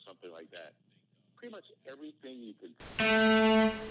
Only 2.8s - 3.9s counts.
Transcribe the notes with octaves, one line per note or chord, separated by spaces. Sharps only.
A3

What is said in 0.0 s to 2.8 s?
something like that. Pretty much everything you can